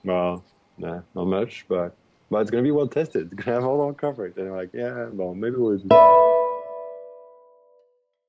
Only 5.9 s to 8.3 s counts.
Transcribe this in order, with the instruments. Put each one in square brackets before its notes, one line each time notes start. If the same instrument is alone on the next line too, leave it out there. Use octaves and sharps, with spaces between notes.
[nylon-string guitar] B4 D5 [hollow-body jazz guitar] E5